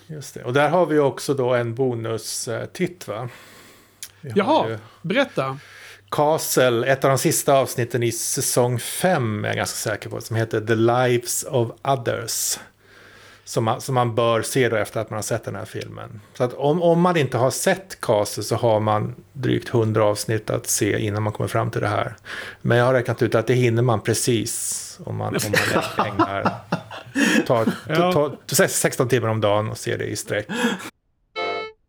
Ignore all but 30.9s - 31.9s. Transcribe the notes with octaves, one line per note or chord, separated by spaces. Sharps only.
G2 F3 A4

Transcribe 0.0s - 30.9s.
Just det. Och där har vi också då en bonus-titt va? Vi Jaha, ju berätta. Castle, ett av de sista avsnitten i säsong 5 är jag ganska säker på. Som heter The Lives of Others. Som man, som man bör se då efter att man har sett den här filmen. Så att om, om man inte har sett Castle så har man drygt 100 avsnitt att se innan man kommer fram till det här. Men jag har räknat ut att det hinner man precis om man, om man ägnar ta, ta, ta, ta 16 timmar om dagen och ser det i sträck.